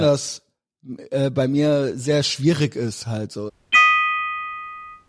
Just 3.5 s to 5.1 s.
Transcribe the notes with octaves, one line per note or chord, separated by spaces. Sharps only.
D#6 B6 D#7 G7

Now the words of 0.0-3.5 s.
das äh, bei mir sehr schwierig ist halt so.